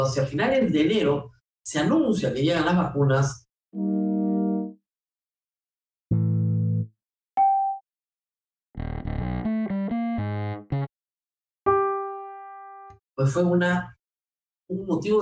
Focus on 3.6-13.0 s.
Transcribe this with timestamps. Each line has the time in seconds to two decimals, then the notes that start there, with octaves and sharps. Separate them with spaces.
3.75 G3 A#3 D#4
6.11 A2 E3
7.37 G5
8.77 D#1
9.05 D1
9.19 B1
9.45 A3
9.70 G3
9.91 A#3
10.18 G#2
10.72 C#3
11.66 G4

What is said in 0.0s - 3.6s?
hacia finales de enero se anuncia que llegan las vacunas,